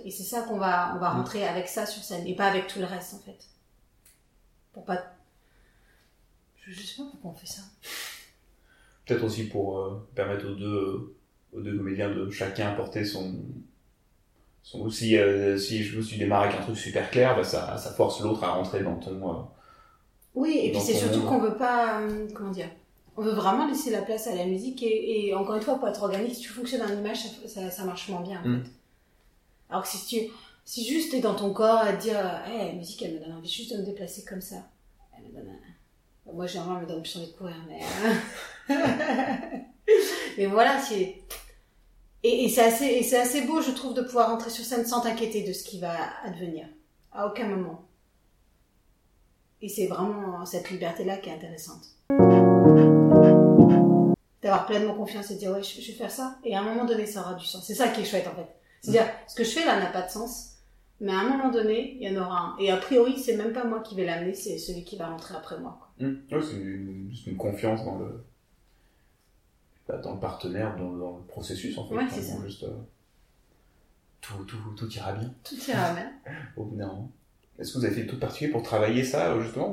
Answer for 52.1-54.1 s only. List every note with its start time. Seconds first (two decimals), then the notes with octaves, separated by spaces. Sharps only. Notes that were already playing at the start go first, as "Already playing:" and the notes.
Already playing: C#4 C#5
52.19 A#2 F#3 A#3
52.64 D#3 A#3
53.11 D#3 F#3 A#3 D#4 D#5
53.58 C#3 F3 G#3